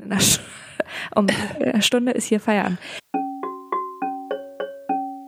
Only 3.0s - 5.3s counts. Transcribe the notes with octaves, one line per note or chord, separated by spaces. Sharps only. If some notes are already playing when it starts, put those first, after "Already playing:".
C#4
F#4
F#4
C#4
C#5
C#5
C#4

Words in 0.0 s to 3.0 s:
In einer um eine Stunde ist hier Feierabend.